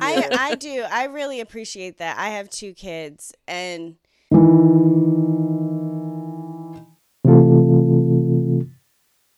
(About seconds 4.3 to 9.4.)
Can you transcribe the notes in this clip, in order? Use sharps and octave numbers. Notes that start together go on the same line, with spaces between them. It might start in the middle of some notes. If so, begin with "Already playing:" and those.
D#3 E3
C3 E3 A3 C4 F4 A4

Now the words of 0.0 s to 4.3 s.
I I do. I really appreciate that. I have two kids and